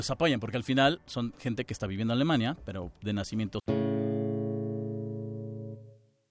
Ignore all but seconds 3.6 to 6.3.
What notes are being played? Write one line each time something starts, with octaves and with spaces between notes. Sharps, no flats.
A2 C#3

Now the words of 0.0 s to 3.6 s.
los apoyan, porque al final son gente que está viviendo en Alemania, pero de nacimiento